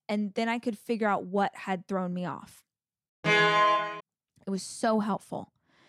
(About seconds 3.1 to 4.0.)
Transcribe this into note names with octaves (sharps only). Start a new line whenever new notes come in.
E3 G#3